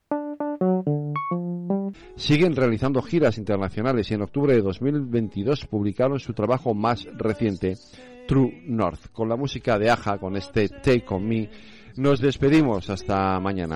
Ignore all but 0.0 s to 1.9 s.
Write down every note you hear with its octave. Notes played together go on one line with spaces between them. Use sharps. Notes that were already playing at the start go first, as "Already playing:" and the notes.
D4
D4
F#3
D3
C#6
F3
G3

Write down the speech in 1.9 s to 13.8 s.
siguen realizando giras internacionales y en octubre de 2022 publicaron su trabajo más reciente, True North. Con la música de AJA, con este Take On Me, nos despedimos hasta mañana.